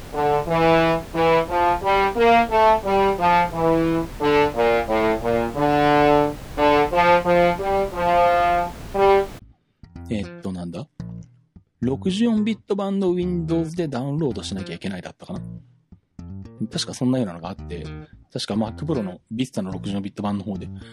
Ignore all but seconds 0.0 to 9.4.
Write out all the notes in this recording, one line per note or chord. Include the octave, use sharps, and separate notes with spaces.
D3
E3
E3
F3
G3
A#3
A3
G3
F3
E3
D3
A#2
A2
A#2
D3
D3
F3
F3
G3
F3
G3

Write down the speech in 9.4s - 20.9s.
えー、っと、なんだ？64ビット版の Windows でダウンロードしなきゃいけないだったかな。確かそんなようなのがあって、確か Mac Pro の Vista の64ビット版の方で